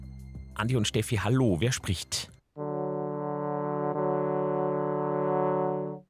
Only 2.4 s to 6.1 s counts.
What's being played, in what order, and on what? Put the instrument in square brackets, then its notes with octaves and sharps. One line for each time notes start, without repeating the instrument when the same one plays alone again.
[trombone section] D3 F#3
D3 F#3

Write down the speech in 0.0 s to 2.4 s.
Andi und Steffi, hallo, wer spricht?